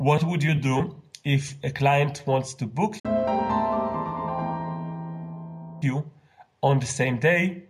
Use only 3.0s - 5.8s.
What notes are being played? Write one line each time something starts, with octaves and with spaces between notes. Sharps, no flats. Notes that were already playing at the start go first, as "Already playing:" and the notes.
A2 C5 E5
G3 A#3 G5 A#5
A2 A5 C6
G3 A#3 A#5 D6
E3 A5 C6
A#5 D6
A3 C4 A5 C6
G5 A#5
E3 G5 A#5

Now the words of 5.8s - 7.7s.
you on the same day